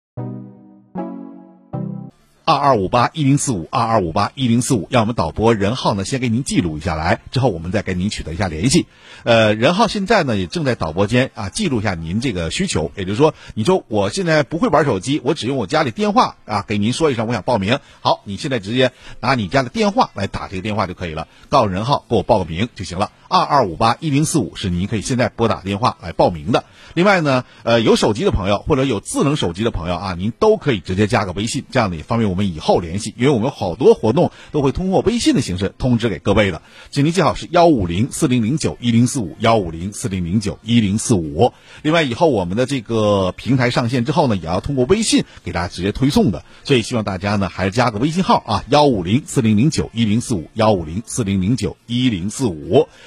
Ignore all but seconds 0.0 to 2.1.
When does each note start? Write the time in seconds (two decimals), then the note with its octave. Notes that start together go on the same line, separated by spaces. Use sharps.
0.17 B2 G3 B3 D#4
0.95 F#3 A#3 C#4 E4
1.73 C3 E3 G3 C4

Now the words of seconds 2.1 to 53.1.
二二五八一零四五，二二五八一零四五，让我们导播任浩呢先给您记录一下来，之后我们再跟您取得一下联系。呃，任浩现在呢也正在导播间啊记录一下您这个需求，也就是说，你说我现在不会玩手机，我只用我家里电话啊给您说一声我想报名。好，你现在直接拿你家的电话来打这个电话就可以了，告诉任浩给我报个名就行了。二二五八一零四五是您可以现在拨打电话来报名的。另外呢，呃，有手机的朋友或者有智能手机的朋友啊，您都可以直接加个微信，这样呢也方便我们以后联系，因为我们好多活动都会通过微信的形式通知给各位的。请您记好是幺五零四零零九一零四五幺五零四零零九一零四五。另外，以后我们的这个平台上线之后呢，也要通过微信给大家直接推送的，所以希望大家呢还是加个微信号啊，幺五零四零零九一零四五幺五零四零零九一零四五。